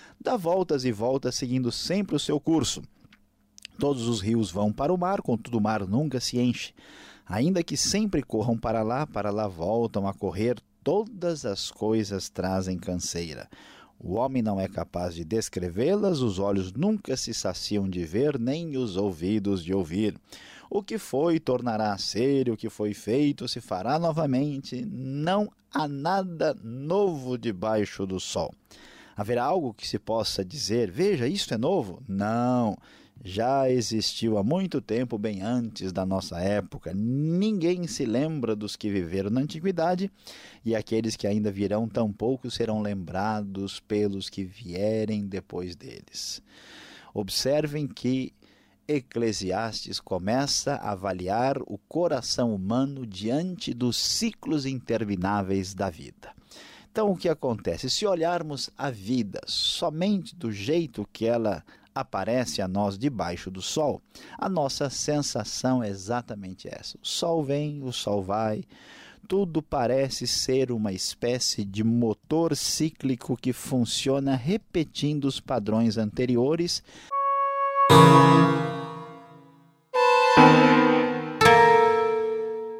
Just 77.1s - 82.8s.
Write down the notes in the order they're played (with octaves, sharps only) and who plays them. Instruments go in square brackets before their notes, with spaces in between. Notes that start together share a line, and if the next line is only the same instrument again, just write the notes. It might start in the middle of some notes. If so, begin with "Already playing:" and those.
[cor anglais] C#5
[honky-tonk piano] C#3 [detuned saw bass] E3 [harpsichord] A#4 B4 D6
[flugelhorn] B4 [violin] C5 A5
[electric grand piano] D#3 B3 C4
[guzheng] A#3 A4